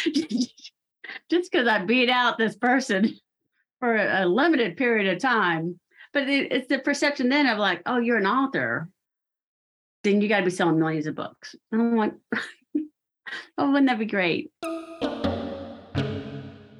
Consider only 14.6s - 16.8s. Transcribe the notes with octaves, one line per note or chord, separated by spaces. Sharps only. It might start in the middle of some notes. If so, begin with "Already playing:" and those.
E4 D#6
A#3 C4 D4
F#2 G3 A#3 C#4
G2 C#3 G#3 A3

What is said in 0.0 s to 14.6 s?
just because I beat out this person for a, a limited period of time. But it's the perception then of like, oh, you're an author, then you got to be selling millions of books. And I'm like, oh, wouldn't that be great?